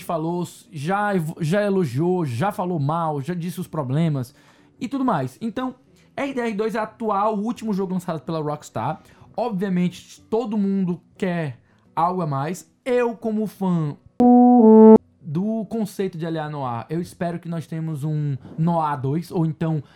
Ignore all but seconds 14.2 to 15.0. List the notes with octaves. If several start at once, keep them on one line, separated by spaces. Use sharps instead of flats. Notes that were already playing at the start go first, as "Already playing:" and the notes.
Already playing: B3
A3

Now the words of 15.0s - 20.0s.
do conceito de L.A. Noir, eu espero que nós temos um Noir 2, ou então